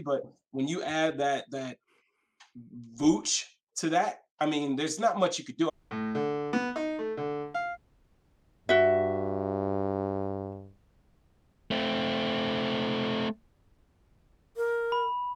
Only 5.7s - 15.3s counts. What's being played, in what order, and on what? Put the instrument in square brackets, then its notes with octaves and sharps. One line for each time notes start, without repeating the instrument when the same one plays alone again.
[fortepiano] A2
D3
B3
D#4
A3
D3
F5
[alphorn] G2 [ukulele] F#4 E5
[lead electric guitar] A3 C4
[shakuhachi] A#4
[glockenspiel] B5